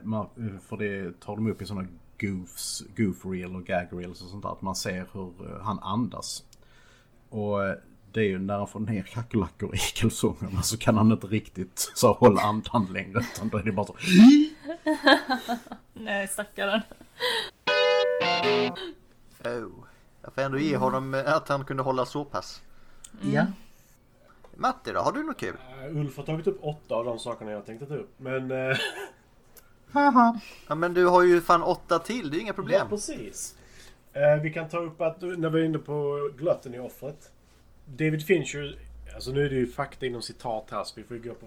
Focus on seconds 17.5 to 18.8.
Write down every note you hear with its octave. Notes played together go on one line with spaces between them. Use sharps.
G#4 B4 D5
D2 F3 F5
B2 G#4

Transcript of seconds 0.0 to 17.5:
för det tar de upp i sådana goofs, goof reel och gag reels och sånt där, att man ser hur han andas. Och det är ju när han får ner kackerlackor i kalsongerna så kan han inte riktigt så hålla andan längre. Utan då är det bara så... Nej, stackaren.